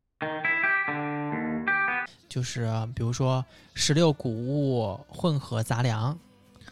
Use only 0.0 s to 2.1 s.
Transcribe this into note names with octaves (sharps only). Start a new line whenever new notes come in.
D#3
E4
G4
D3
D#2
G4
B3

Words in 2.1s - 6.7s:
就是比如说石榴谷物混合杂粮，